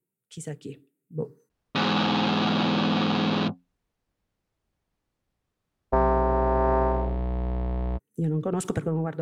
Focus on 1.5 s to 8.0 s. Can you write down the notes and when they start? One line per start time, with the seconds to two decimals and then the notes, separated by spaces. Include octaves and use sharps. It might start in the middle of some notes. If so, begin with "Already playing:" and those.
1.75 E2 G#2
5.93 B1 C3